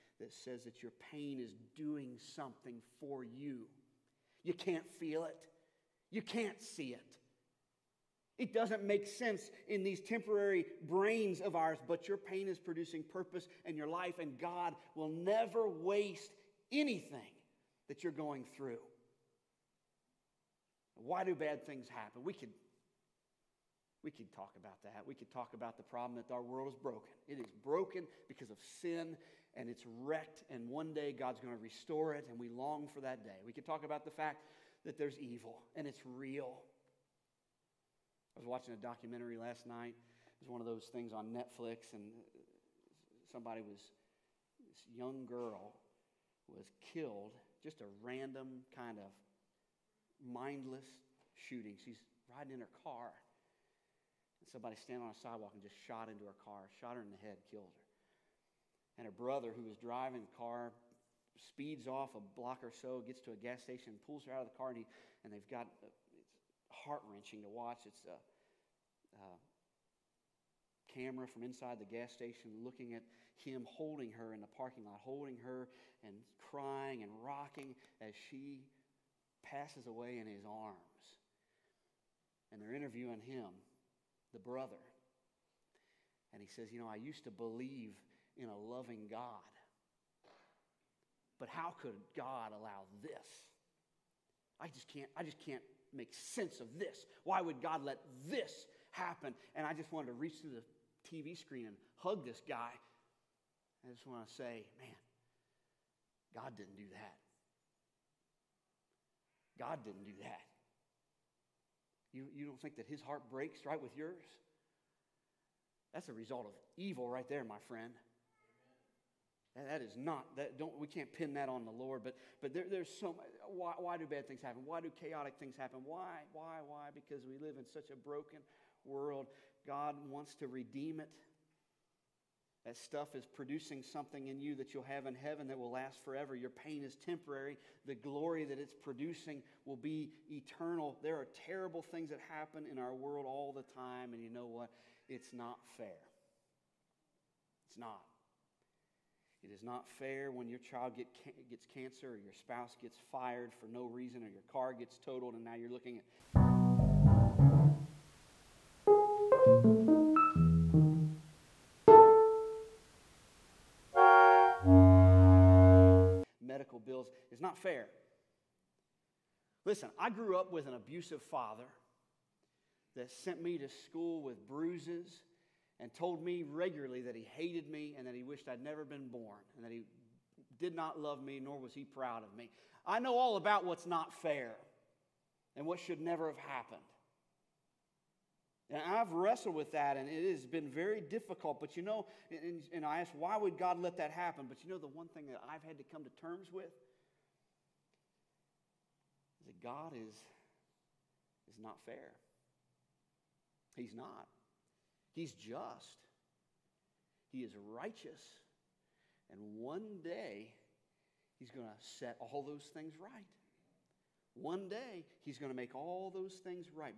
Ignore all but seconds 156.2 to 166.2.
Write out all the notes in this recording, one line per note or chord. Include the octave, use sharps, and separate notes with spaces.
B2 F#3 B3
G1
A#1 G2 B2 D#3
G2 C#3
D3 E3
G#4
C5
A#2
A3
D#4
E6
E2
D#3
A4
F#4 A#4 C#5 F5 G5
F#2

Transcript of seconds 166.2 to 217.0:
medical bills. It's not fair. Listen, I grew up with an abusive father that sent me to school with bruises and told me regularly that he hated me and that he wished I'd never been born and that he did not love me nor was he proud of me. I know all about what's not fair and what should never have happened. And I've wrestled with that, and it has been very difficult. But you know, and, and I asked, why would God let that happen? But you know, the one thing that I've had to come to terms with is that God is, is not fair. He's not. He's just. He is righteous. And one day, He's going to set all those things right. One day, He's going to make all those things right.